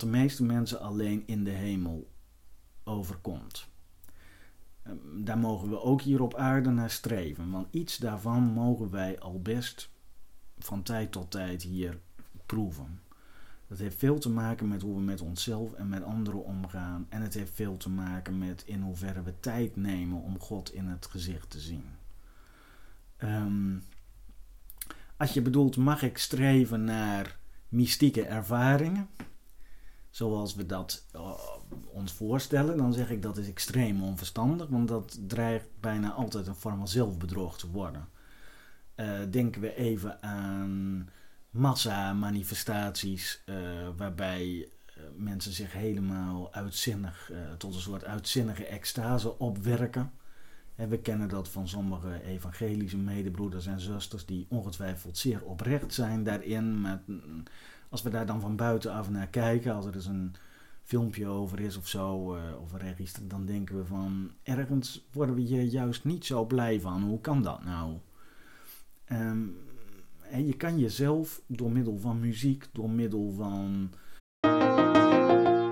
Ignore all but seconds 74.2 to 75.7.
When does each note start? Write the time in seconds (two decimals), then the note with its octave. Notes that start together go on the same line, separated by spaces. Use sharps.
74.44 A#2 D#4
74.61 A#2 C4
74.78 F3 D#4
74.95 A#2 D#4
75.12 F3 C4
75.29 A#2 F4
75.46 F4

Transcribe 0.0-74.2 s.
de meeste mensen alleen in de hemel overkomt daar mogen we ook hier op aarde naar streven. Want iets daarvan mogen wij al best van tijd tot tijd hier proeven. Dat heeft veel te maken met hoe we met onszelf en met anderen omgaan. En het heeft veel te maken met in hoeverre we tijd nemen om God in het gezicht te zien. Um, als je bedoelt, mag ik streven naar mystieke ervaringen? zoals we dat uh, ons voorstellen, dan zeg ik dat is extreem onverstandig, want dat dreigt bijna altijd een vorm van zelfbedrog te worden. Uh, denken we even aan massa-manifestaties uh, waarbij mensen zich helemaal uitzinnig tot een soort uitzinnige extase opwerken. En we kennen dat van sommige evangelische medebroeders en zusters die ongetwijfeld zeer oprecht zijn daarin, maar als we daar dan van buitenaf naar kijken, als er dus een filmpje over is of zo, of een register, dan denken we van ergens worden we hier juist niet zo blij van. Hoe kan dat nou? Um, je kan jezelf door middel van muziek, door middel van